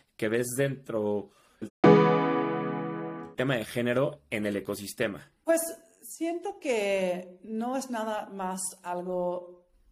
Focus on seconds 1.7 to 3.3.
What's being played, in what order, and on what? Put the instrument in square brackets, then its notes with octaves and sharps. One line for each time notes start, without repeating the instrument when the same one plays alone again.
[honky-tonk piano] C#3 E3 G#3 B3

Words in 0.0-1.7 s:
que ves dentro del